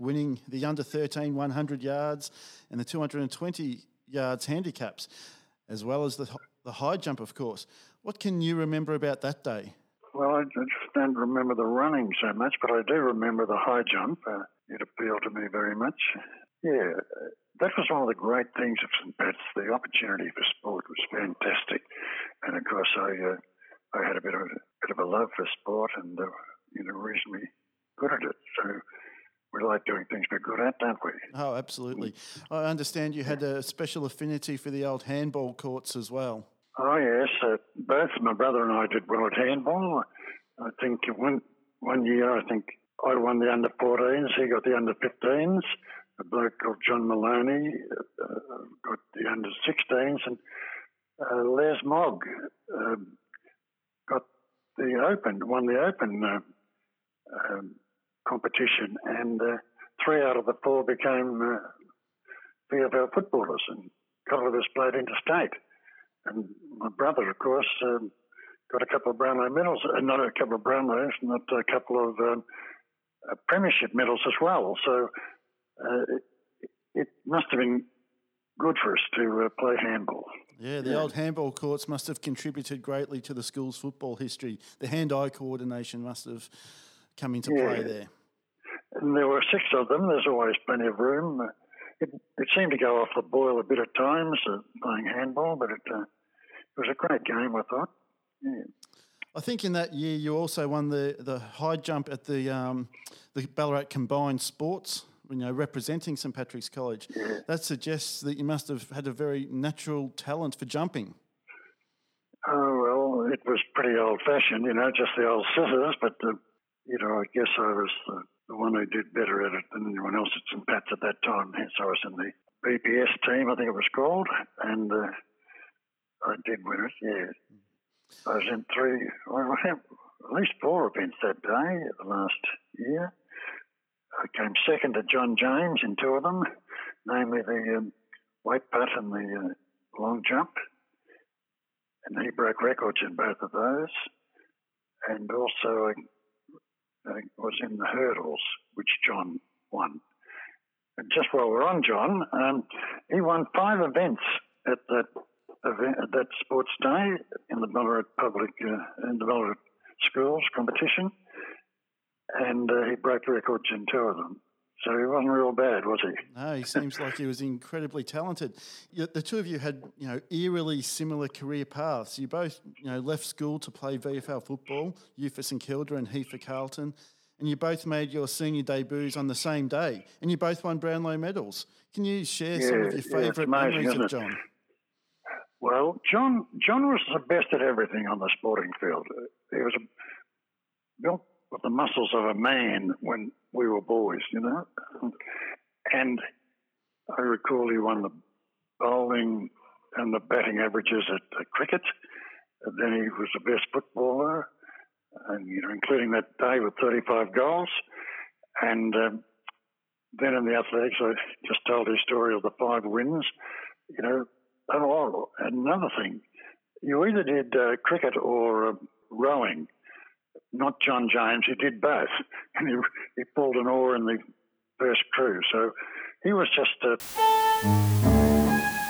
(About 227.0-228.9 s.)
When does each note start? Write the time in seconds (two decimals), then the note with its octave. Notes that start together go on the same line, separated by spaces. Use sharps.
227.17 A4
227.64 G#2
228.02 D2
228.50 G#5